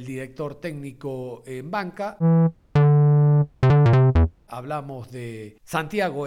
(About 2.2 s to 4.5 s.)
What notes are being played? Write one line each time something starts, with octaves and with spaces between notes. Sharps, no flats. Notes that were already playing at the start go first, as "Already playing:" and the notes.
Already playing: E3
D3
C3
D3
A#2
C3
E2